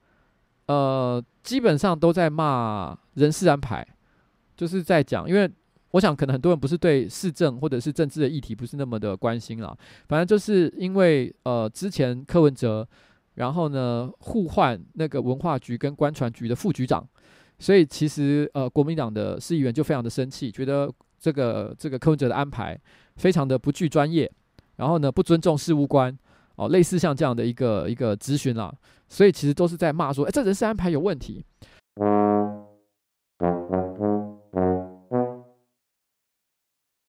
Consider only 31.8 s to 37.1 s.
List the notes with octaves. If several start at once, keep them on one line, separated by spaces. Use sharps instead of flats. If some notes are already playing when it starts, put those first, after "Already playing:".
G#2
F2
F#2
G#2
F#2
B2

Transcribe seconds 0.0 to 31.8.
呃，基本上都在骂人事安排，就是在讲，因为我想可能很多人不是对市政或者是政治的议题不是那么的关心啦，反正就是因为呃之前柯文哲，然后呢互换那个文化局跟官船局的副局长，所以其实呃国民党的市议员就非常的生气，觉得这个这个柯文哲的安排非常的不具专业，然后呢不尊重事务官。哦，类似像这样的一个一个咨询啦，所以其实都是在骂说，哎，这人事安排有问题。